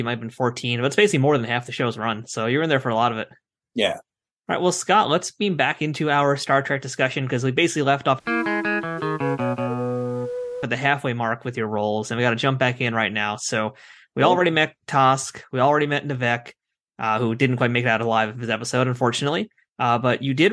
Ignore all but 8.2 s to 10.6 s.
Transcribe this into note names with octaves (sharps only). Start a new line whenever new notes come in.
A#3 E4
G#3
G#3
E3
F#4
D#3 G#4
C#3 B4
B2 C#5
B2 C#5
A#4
B4